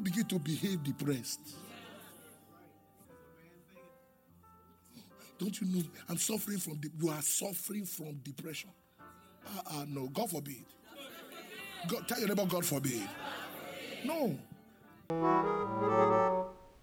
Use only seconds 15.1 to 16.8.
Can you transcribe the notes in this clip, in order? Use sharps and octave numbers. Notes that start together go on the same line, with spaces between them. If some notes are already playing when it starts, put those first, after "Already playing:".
Already playing: E3
E4 F#4
G3
G#4 A#4
A2
G#4
F#3 G4 A4
G#4
G4 A4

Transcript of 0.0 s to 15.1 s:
begin to behave depressed. Don't you know? I'm suffering from de- you are suffering from depression. Uh, uh no, God forbid. God, tell your neighbor, God forbid. No.